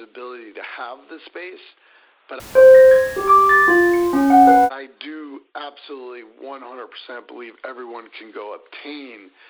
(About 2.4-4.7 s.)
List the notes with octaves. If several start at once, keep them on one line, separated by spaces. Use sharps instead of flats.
C5
A#6
G#6
G4
D6
A6
F4
C#7
C#4
F#5
B4